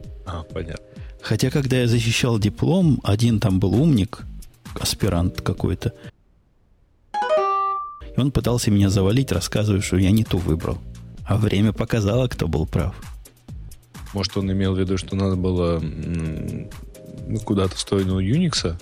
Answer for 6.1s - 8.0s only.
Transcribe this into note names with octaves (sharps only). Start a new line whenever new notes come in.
G#5
B4
D#5
G4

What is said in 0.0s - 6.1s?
А, понятно. Хотя, когда я защищал диплом, один там был умник, аспирант какой-то,